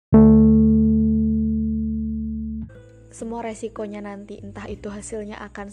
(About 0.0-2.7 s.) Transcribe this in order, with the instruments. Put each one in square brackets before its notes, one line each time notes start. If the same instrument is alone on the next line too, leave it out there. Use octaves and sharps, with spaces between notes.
[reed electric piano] D2 A3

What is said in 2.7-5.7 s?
semua resikonya nanti entah itu hasilnya akan